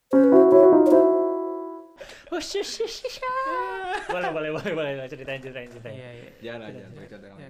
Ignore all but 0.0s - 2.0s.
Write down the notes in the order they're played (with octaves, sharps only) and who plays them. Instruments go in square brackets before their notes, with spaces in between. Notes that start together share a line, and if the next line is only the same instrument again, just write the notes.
[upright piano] C#4 [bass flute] C5
[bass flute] B4
[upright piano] E4 F#4 [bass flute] C5
[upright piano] E4 F#4 [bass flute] C#5
[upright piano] F#4
D#4 F4
[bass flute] C#5
[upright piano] E4 F#4 [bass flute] C5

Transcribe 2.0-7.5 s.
Boleh, boleh, boleh, boleh, ceritain, ceritain, ceritain. Iya, iya. jangan Iya, jangan pakai contoh yang Jangan.